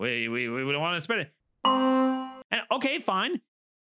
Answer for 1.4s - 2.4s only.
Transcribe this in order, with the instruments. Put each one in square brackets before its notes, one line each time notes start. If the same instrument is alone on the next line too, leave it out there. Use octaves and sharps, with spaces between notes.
[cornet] C4 [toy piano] C6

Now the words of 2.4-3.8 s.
And okay, fine.